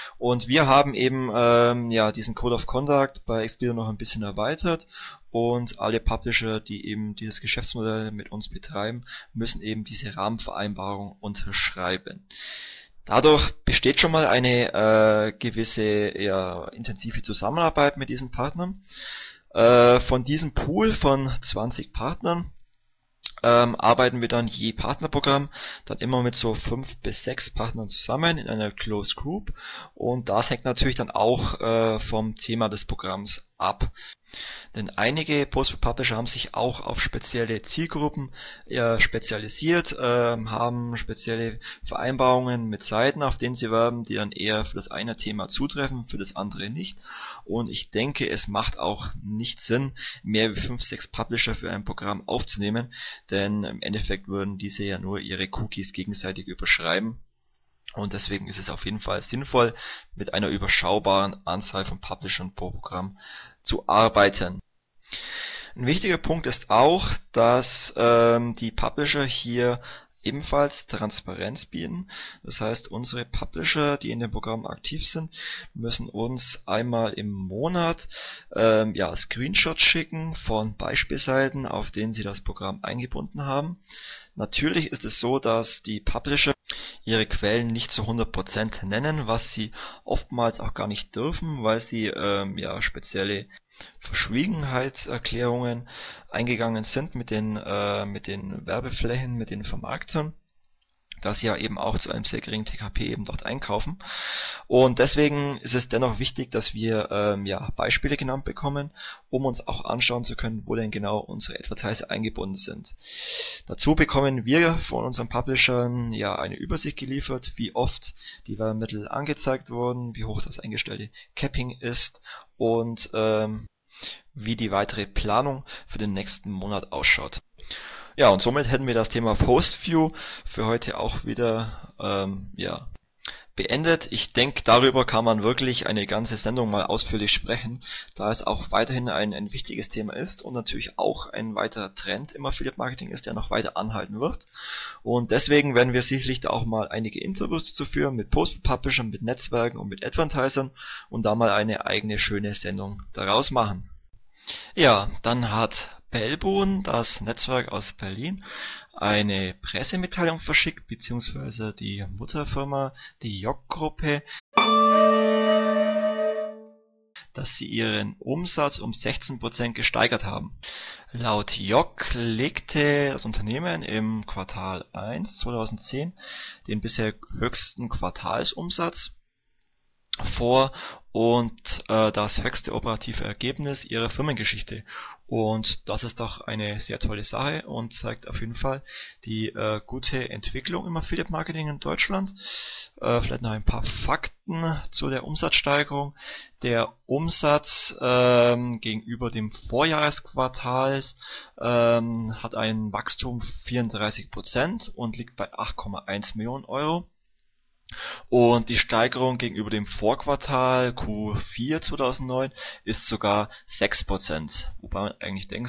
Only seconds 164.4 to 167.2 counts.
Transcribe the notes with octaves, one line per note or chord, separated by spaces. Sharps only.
A3 D5 D6
D#5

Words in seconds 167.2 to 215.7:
dass sie ihren Umsatz um 16% gesteigert haben. Laut Jock legte das Unternehmen im Quartal 1 2010 den bisher höchsten Quartalsumsatz vor und äh, das höchste operative Ergebnis ihrer Firmengeschichte. Und das ist doch eine sehr tolle Sache und zeigt auf jeden Fall die äh, gute Entwicklung im Affiliate Marketing in Deutschland. Äh, vielleicht noch ein paar Fakten zu der Umsatzsteigerung. Der Umsatz ähm, gegenüber dem Vorjahresquartals ähm, hat ein Wachstum 34% und liegt bei 8,1 Millionen Euro. Und die Steigerung gegenüber dem Vorquartal Q4 2009 ist sogar 6%, wobei man eigentlich denken